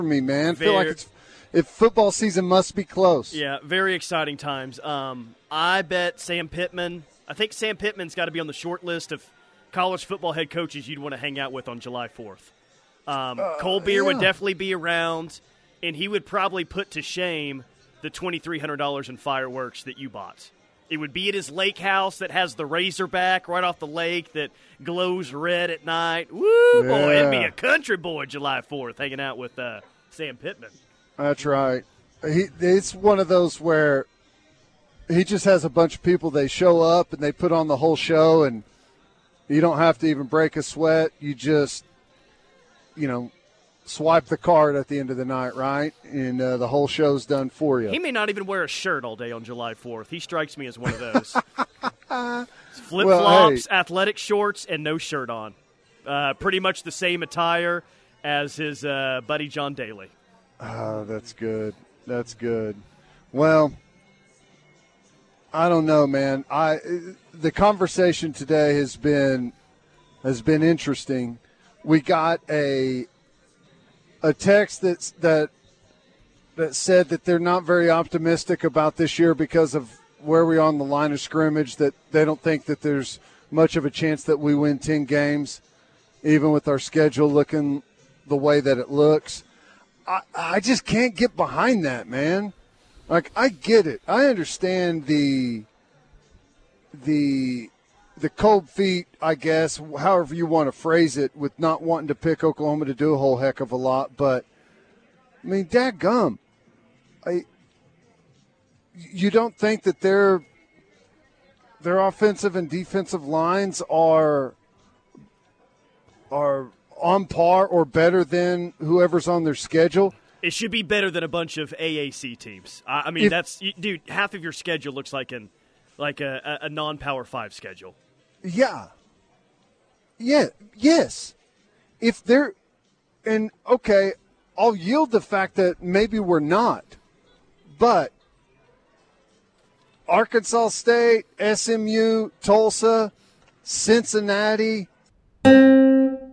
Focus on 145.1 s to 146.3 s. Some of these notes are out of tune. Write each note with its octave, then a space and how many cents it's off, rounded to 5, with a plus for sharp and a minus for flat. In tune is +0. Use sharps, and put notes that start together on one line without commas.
C4 +30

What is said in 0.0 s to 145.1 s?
me, man. feel like it's if football season must be close. Yeah, very exciting times. Um, I bet Sam Pittman. I think Sam Pittman's got to be on the short list of college football head coaches you'd want to hang out with on July fourth. Um, Cole Beer would definitely be around, and he would probably put to shame the twenty three hundred dollars in fireworks that you bought. It would be at his lake house that has the Razorback right off the lake that glows red at night. Woo, boy, it'd be a country boy July fourth hanging out with uh, Sam Pittman. That's right. He, it's one of those where he just has a bunch of people. They show up and they put on the whole show, and you don't have to even break a sweat. You just, you know, swipe the card at the end of the night, right? And uh, the whole show's done for you. He may not even wear a shirt all day on July 4th. He strikes me as one of those. Flip flops, athletic shorts, and no shirt on. Uh, pretty much the same attire as his uh, buddy John Daly. Oh, that's good. That's good. Well, I don't know, man. I the conversation today has been has been interesting. We got a a text that's that that said that they're not very optimistic about this year because of where we are on the line of scrimmage. That they don't think that there's much of a chance that we win ten games, even with our schedule looking the way that it looks. I, I just can't get behind that, man. Like I get it. I understand the the the cold feet, I guess, however you want to phrase it, with not wanting to pick Oklahoma to do a whole heck of a lot, but I mean, gum. I you don't think that their their offensive and defensive lines are are on par or better than whoever's on their schedule? It should be better than a bunch of AAC teams. I, I mean, If- that's dude. Half of your schedule looks like an like a, a, a non-power five schedule. Yeah. Yeah. Yes. If they're, and okay, I'll yield the fact that maybe we're not, but Arkansas State, SMU, Tulsa, Cincinnati,